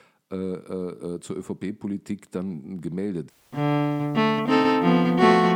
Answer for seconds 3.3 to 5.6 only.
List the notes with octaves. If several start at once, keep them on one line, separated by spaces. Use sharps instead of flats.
D3
A3
C4 D#4 A4
F3 B3
F3 A3 F#4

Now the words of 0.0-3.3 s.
äh, äh, zur ÖVP-Politik dann gemeldet.